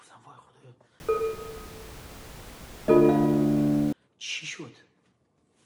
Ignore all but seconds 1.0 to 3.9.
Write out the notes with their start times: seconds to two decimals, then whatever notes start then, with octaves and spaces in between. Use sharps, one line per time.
1.09 A4
2.88 D2 F4 A4 D#5
3.09 F5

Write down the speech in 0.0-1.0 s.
گفتم وای خدایا